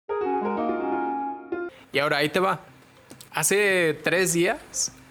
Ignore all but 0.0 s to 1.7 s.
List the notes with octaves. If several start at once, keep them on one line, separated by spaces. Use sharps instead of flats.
G#4 A#4
F#4
C#4
G#4
G#3 A#4
A#3 D#4
F4
C#4 F#4
F4
F4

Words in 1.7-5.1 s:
Y ahora ahí te va. Hace tres días